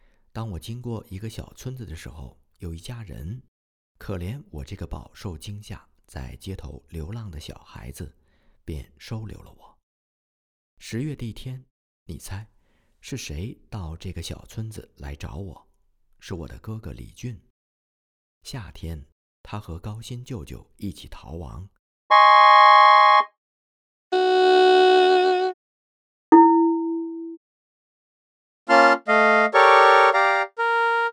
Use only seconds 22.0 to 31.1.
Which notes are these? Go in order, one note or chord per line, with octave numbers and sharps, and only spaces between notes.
D#5 G#5 C6 C#6
F#4
E4
A#3 C#4 F4 A5 C6 F6
A3 D#5 F5
G4 A4 A#4 C#5 D5 C#6
G4 D5 F5 A#5
A#4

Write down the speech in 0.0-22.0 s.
当我经过一个小村子的时候，有一家人，可怜我这个饱受惊吓、在街头流浪的小孩子，便收留了我。十月的一天，你猜是谁到这个小村子来找我？是我的哥哥李俊。夏天，他和高新舅舅一起逃亡，